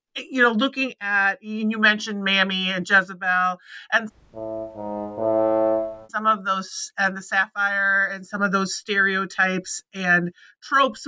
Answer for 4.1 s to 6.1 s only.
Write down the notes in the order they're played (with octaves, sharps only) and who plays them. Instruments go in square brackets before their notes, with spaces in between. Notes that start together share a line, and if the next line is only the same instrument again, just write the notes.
[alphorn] A2
G#2
A2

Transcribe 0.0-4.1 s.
you know, looking at you mentioned Mammy and Jezebel and